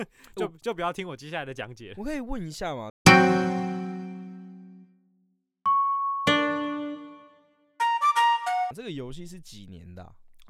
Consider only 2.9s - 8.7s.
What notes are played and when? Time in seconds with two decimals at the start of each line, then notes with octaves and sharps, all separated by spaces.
3.06 F#3 C4 F#4 G5
5.66 C#6
6.27 D4
7.80 A#5
8.01 D6
8.16 A#5
8.46 F#5